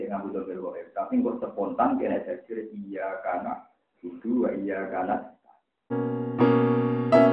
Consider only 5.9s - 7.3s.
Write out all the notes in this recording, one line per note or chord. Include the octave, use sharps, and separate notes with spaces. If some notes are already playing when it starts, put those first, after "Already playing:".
Already playing: B2 A#3 C#4
B2 A#3 C#4
B2 A#3 C#4 E5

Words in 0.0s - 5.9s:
Jangan butuh berwahir. Tapi kok spontan kena jadi iya karena itu iya karena